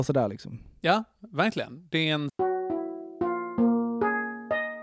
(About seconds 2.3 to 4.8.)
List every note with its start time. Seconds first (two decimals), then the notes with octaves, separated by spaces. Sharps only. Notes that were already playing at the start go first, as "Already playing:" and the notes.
2.39 F#4
2.70 E4
3.21 F4
3.58 A#3
4.01 G#4
4.51 D#5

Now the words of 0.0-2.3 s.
sådär liksom. Ja, verkligen. Det är en